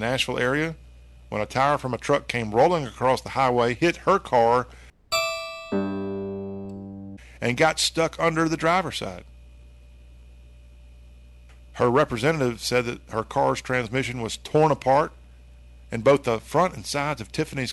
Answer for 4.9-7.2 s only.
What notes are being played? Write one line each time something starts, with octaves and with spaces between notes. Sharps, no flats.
E5 D6
G2